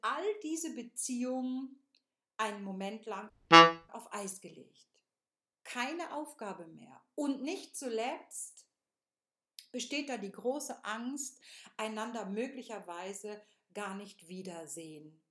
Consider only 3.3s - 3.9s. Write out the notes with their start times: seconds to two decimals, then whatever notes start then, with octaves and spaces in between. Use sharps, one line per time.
3.53 E3